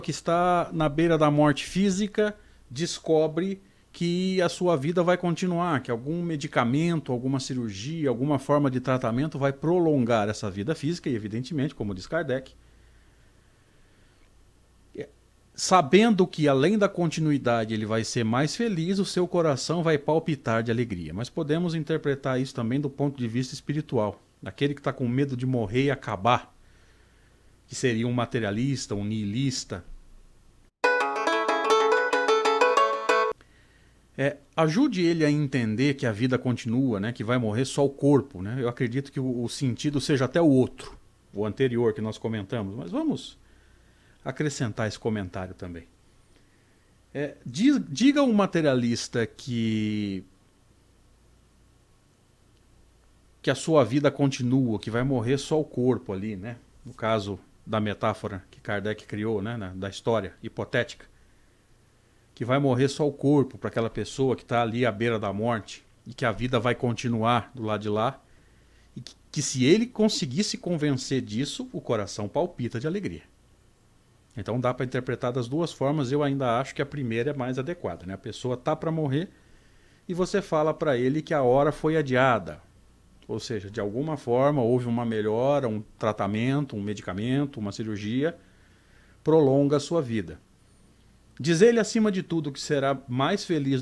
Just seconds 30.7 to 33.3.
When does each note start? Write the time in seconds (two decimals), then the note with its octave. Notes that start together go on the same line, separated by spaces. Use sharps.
30.84 C#3 B4
31.00 C#3
31.16 A3
31.27 E4
31.32 A3
31.48 C#3 E4
31.64 A3
31.70 A4
31.80 C#3
31.92 B4
31.97 C#3
32.13 C#3 B4
32.28 A3 A4
32.45 C#3 A4
32.61 A3 B4
32.77 A3 C#5
32.93 A3
33.09 A3 B4